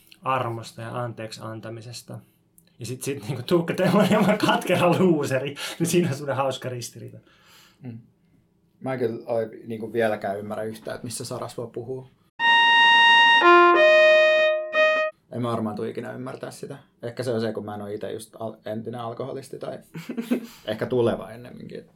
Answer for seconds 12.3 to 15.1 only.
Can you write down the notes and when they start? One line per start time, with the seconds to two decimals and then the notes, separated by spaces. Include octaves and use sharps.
12.42 A#5
13.43 F4
13.76 D#5
14.74 D#5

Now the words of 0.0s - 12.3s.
armosta ja anteeksi antamisesta. Ja sitten sit, niinku Tuukka Teemonen on katkera luuseri, niin siinä on semmoinen hauska ristiriita. Mm. Mä en kyllä ole niin vieläkään ymmärrä yhtään, että missä Sarasvo puhuu.